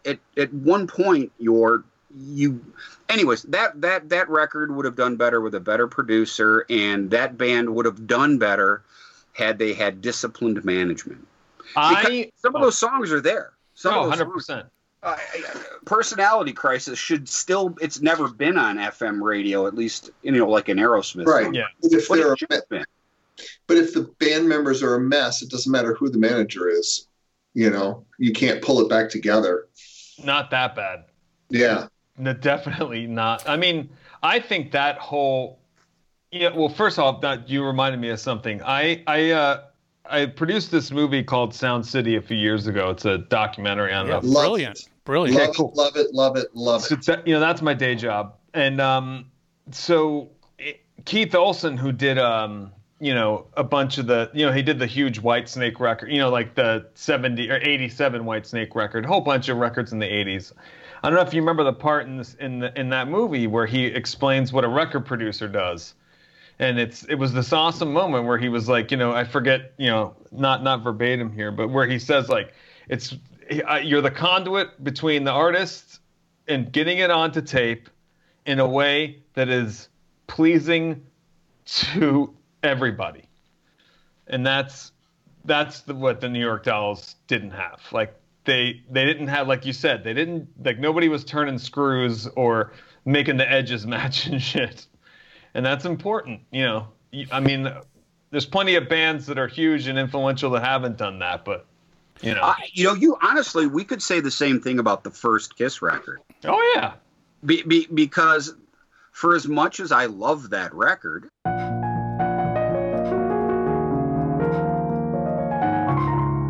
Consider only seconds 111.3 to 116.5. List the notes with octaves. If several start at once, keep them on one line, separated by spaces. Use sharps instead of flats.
A#1 F#5
A#2
G#5
A#1
A#1 F#5
F#5
A#1
D#5
A#1
C#5
A#3 D#5
F#4
A#3
G#4
A#3
F#4
D#2 G#4
C#3
D#2
F3 A#4
A#3
A#3
F3 C#5
D#5
A#3 C#5
G#5
G#2 F#5
G#5
C#2 C#6
C6
A#5
C#2
C6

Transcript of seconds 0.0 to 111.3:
at at one point you're you anyways that that that record would have done better with a better producer and that band would have done better had they had disciplined management. Because I some of oh. those songs are there. Some oh, of those 100 songs percent. Uh, personality crisis should still it's never been on fm radio at least you know like an aerosmith Right. song. Yeah. But if they're it a should been. but if the band members are a mess, it doesn't matter who the manager is. You know, you can't pull it back together. Not that bad. Yeah. No, definitely not. I mean, I think that whole yeah. Well, first off, that you reminded me of something. I I uh, I produced this movie called Sound City a few years ago. It's a documentary. on don't Yeah, know. Brilliant, it. Brilliant. Love cool. it, love it, love it, love So it. that, you know that's my day job, and um, so it, Keith Olsen, who did um, you know, a bunch of the, you know, he did the huge Whitesnake record, you know, like the seventy or eighty-seven Whitesnake record, a whole bunch of records in the eighties. I don't know if you remember the part in this in the, in that movie where he explains what a record producer does. And it's it was this awesome moment where he was like, you know, I forget, you know, not not verbatim here, but where he says like, it's you're the conduit between the artist and getting it onto tape in a way that is pleasing to everybody. And that's that's the, what the New York Dolls didn't have. Like they they didn't have like you said, they didn't like nobody was turning screws or making the edges match and shit. And that's important, you know. I mean, there's plenty of bands that are huge and influential that haven't done that, but you know. I, you know, you honestly, we could say the same thing about the first Kiss record, oh yeah. be, be, because for as much as I love that record,